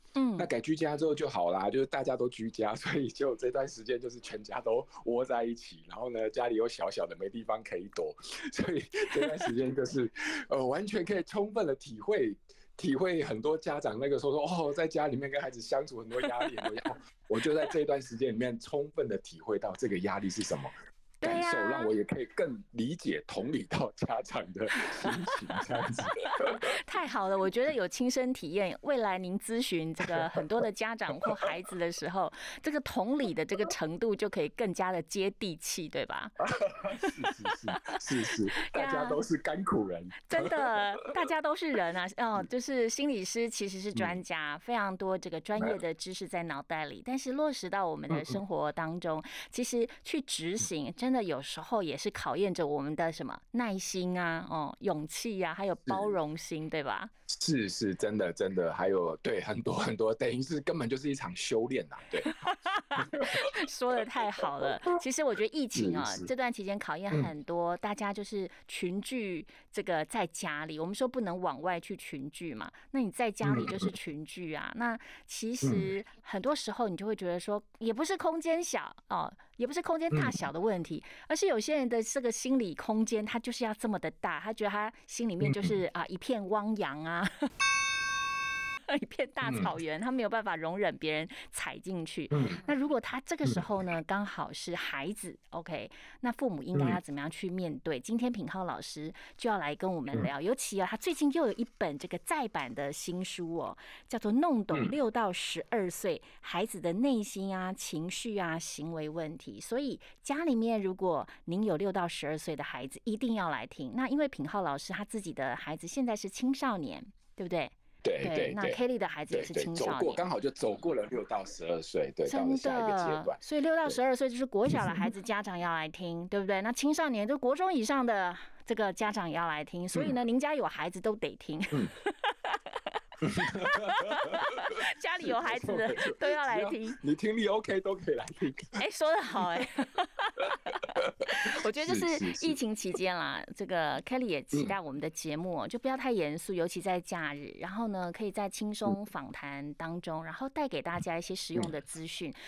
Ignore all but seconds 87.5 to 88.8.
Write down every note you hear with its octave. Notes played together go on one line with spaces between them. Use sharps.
C#6 G6 C#7 E7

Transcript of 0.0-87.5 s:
嗯，那改居家之后就好啦，就是大家都居家， 所以就这段时间就是全家都窝在一起，然后呢，家里又小小的没地方可以躲，所以这段时间就是呃，完全可以充分的体会。体会很多家长那个时候说哦，在家里面跟孩子相处很多压力，我我就在这段时间里面充分的体会到这个压力是什么。感受让我也可以更理解、同理到家长的心情，这样子。太好了，我觉得有亲身体验，未来您咨询这个很多的家长或孩子的时候， 这个同理的这个程度就可以更加的接地气，对吧？是是是是是，大家都是甘苦人，真的，大家都是人啊。哦，就是心理师其实是专家，非常多这个专业的知识在脑袋里，但是落实到我们的生活当中，其实去执行真。真的有时候也是考验着我们的什么耐心啊，哦，勇气呀，还有包容心，对吧？是是，真的真的，还有对很多很多，等于是根本就是一场修炼呐。对，说的太好了。其实我觉得疫情啊，这段期间考验很多，大家就是群聚这个在家里，我们说不能往外去群聚嘛。那你在家里就是群聚啊。那其实很多时候你就会觉得说，也不是空间小哦，也不是空间大小的问题。而是有些人的这个心理空间，他就是要这么的大，他觉得他心里面就是啊一片汪洋啊，